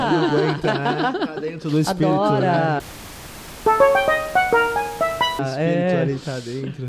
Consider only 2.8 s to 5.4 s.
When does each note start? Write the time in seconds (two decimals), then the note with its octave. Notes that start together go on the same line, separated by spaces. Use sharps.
3.66 A4
3.80 C#5
3.95 G5
4.08 D#5
4.35 F#5
4.53 A#4
4.76 G#5
5.01 E5
5.21 B5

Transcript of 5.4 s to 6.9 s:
O espírito é. ali tá dentro.